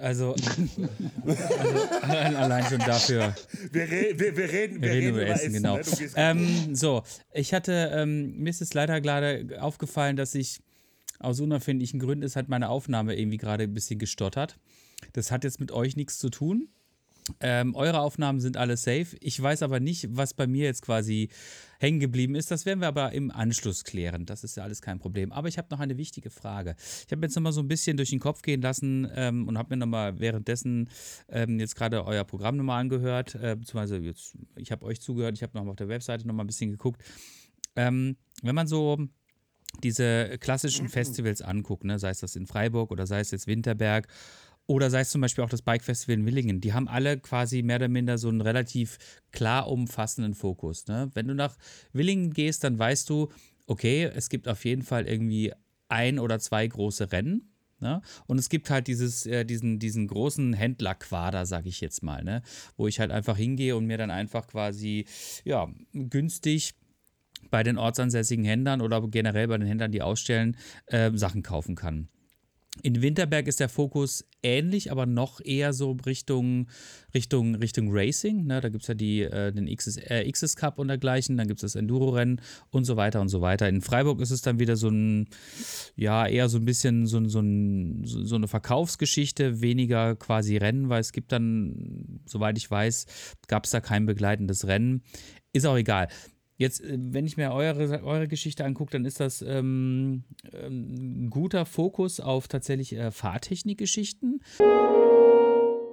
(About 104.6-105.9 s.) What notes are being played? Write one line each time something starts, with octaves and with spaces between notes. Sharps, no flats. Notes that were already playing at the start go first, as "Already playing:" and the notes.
Already playing: B2 A#3 C#4 G#4
A#4